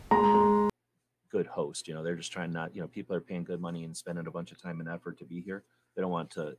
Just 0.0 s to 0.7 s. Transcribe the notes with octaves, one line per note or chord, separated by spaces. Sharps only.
G#3 A#5
G#3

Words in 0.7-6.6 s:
good host you know they're just trying not you know people are paying good money and spending a bunch of time and effort to be here they don't want to